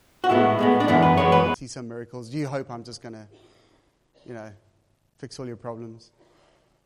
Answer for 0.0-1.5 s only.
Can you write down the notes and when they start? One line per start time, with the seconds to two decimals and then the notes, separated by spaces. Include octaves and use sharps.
0.24 F#4
0.29 A2 G#3 B3 E4
0.59 A2 G#3 B3
0.80 D4
0.88 F#2 E3 G#3 B3 E4
1.02 B4
1.17 F#2 E3 G#3 B3 C#5
1.32 B4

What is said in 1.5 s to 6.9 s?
see some miracles. Do you hope I'm just going to, you know, fix all your problems?